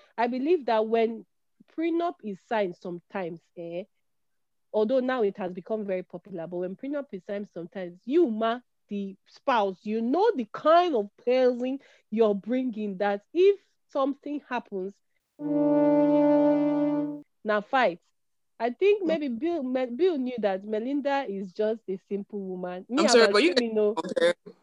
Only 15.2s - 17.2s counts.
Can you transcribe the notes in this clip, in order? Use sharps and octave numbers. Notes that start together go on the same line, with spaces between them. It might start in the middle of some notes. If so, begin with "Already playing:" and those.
D#3 D4